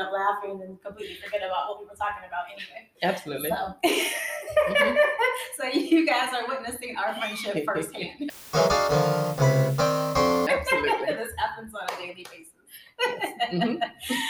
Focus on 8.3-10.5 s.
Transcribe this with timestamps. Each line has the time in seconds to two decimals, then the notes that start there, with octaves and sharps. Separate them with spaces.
8.53 E3 F#3 G#3 A#3 D#4 F#4
8.70 D4 D#4 F#4 G#4 D5 F5
8.89 D3 D#3 F3
9.38 C#2 C3 B5
9.78 D#3 C4 D5 G5
10.15 F2 D4 F#4 G5 C6